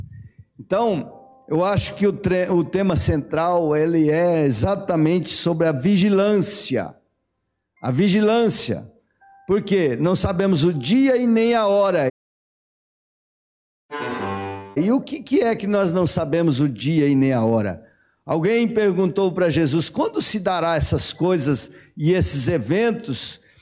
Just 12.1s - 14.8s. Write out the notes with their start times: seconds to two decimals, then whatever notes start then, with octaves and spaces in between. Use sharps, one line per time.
13.91 D3
14.00 B2
14.10 F#2
14.19 G2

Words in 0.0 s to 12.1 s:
Então, eu acho que o, o tema central ele é exatamente sobre a vigilância. A vigilância. Porque não sabemos o dia e nem a hora.